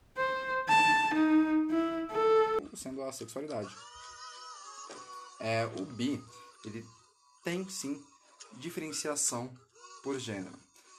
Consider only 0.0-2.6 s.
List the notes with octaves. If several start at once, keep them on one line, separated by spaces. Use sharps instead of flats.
C5
A5
D#4
E4
A4